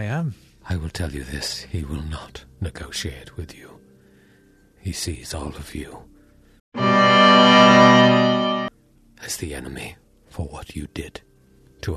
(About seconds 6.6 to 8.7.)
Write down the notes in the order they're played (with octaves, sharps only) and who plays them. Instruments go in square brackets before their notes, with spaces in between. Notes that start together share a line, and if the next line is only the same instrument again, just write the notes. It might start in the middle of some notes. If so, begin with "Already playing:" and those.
[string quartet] B2 G3 D5 D#5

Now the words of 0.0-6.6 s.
am. I will tell you this he will not negotiate with you. He sees all of you